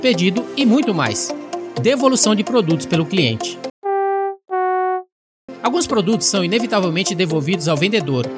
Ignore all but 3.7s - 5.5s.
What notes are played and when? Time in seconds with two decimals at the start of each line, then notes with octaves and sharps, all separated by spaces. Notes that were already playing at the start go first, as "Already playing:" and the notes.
3.85 G4
4.51 F#4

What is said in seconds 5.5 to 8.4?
Alguns produtos são inevitavelmente devolvidos ao vendedor.